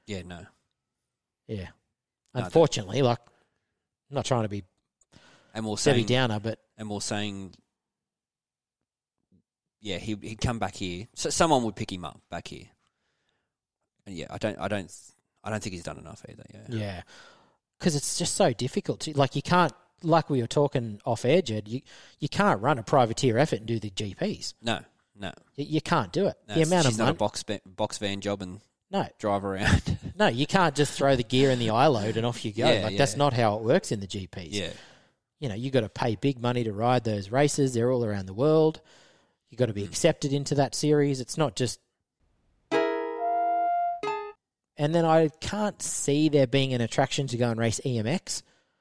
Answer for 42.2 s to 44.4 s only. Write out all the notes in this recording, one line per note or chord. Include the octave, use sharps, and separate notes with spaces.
E4 G#4 A#4
F5
G#4 A5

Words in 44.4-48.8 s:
And then I can't see there being an attraction to go and race EMX,